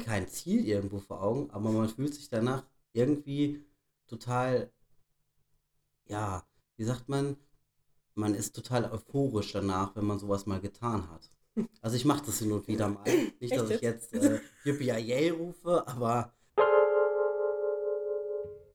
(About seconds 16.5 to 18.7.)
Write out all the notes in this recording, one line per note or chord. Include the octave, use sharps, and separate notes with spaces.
G#4 A4 C5 D5 C6 F6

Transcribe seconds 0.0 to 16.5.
kein Ziel irgendwo vor Augen, aber man fühlt sich danach irgendwie total, ja, wie sagt man, man ist total euphorisch danach, wenn man sowas mal getan hat. Also ich mache das hin und wieder mal. Nicht, dass ich jetzt äh, Yippie rufe, aber